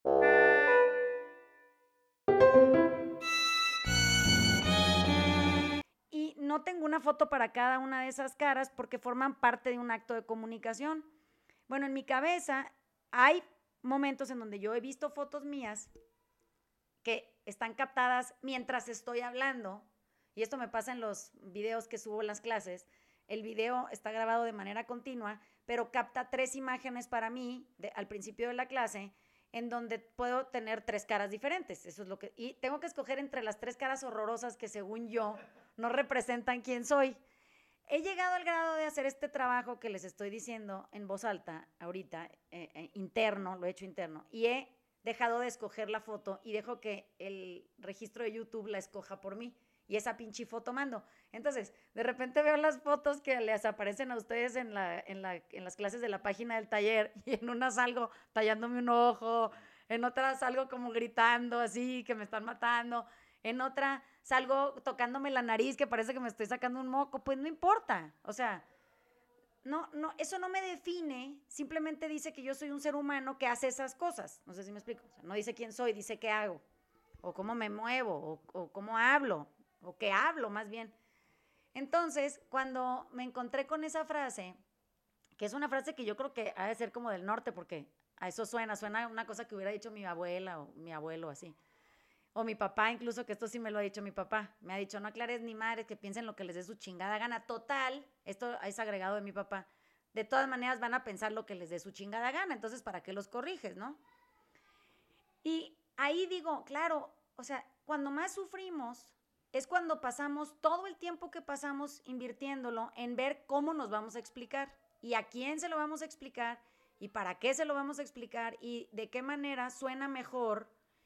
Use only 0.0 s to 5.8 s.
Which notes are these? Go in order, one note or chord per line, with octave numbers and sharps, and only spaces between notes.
C#2
D4
B4
G4
C5
C4
E4
E6 B6
A#1 F#6 C#7
F2 A2
F2 F#3 D#5 G#5
D4 G#5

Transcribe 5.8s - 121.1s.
Y no tengo una foto para cada una de esas caras porque forman parte de un acto de comunicación. Bueno, en mi cabeza hay momentos en donde yo he visto fotos mías que están captadas mientras estoy hablando, y esto me pasa en los videos que subo en las clases, el video está grabado de manera continua, pero capta tres imágenes para mí al principio de la clase, en donde puedo tener tres caras diferentes. Eso es lo que y tengo que escoger entre las tres caras horrorosas que según yo no representan quién soy. He llegado al grado de hacer este trabajo que les estoy diciendo en voz alta ahorita, eh, eh, interno, lo he hecho interno, y he dejado de escoger la foto y dejo que el registro de YouTube la escoja por mí. Y esa pinche foto mando. Entonces, de repente veo las fotos que les aparecen a ustedes en, la, en, la, en las clases de la página del taller y en una salgo tallándome un ojo, en otra salgo como gritando así, que me están matando, en otra salgo tocándome la nariz, que parece que me estoy sacando un moco, pues no importa. O sea, no, no, eso no me define, simplemente dice que yo soy un ser humano que hace esas cosas. No sé si me explico. no dice quién soy, dice qué hago, o cómo me muevo, o, cómo hablo, o qué hablo más bien. Entonces, cuando me encontré con esa frase, que es una frase que yo creo que ha de ser como del norte, porque a eso suena, suena una cosa que hubiera dicho mi abuela o mi abuelo así. O mi papá, incluso, que esto sí me lo ha dicho mi papá. Me ha dicho, no aclares ni madres, que piensen lo que les dé su chingada gana. Total, esto es agregado de mi papá. De todas maneras van a pensar lo que les dé su chingada gana. Entonces, ¿para qué los corriges, no? Y ahí digo, claro, o sea, cuando más sufrimos es cuando pasamos todo el tiempo que pasamos invirtiéndolo en ver cómo nos vamos a explicar y a quién se lo vamos a explicar y para qué se lo vamos a explicar y de qué manera suena mejor